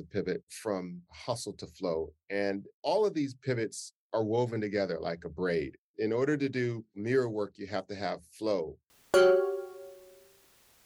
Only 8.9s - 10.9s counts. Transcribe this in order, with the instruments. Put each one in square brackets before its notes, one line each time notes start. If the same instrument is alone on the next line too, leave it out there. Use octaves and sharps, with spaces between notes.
[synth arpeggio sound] F#4 G4 C#5 F6